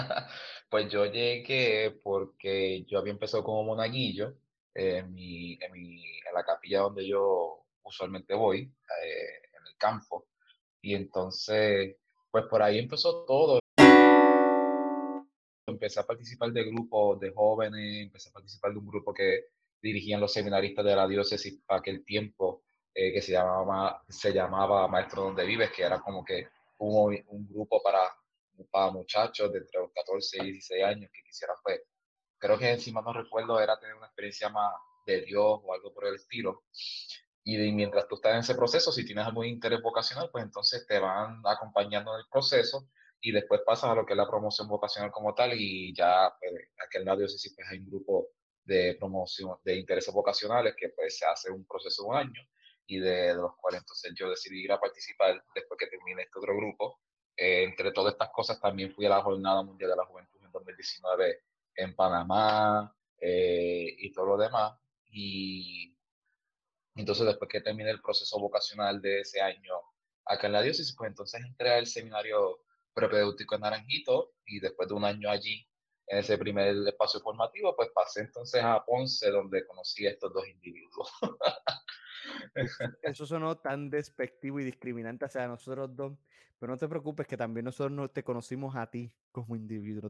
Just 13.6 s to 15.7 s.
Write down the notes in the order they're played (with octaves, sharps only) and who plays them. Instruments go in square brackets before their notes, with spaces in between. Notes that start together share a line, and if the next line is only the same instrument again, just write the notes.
[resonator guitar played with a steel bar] C#4 D4 F#4 B4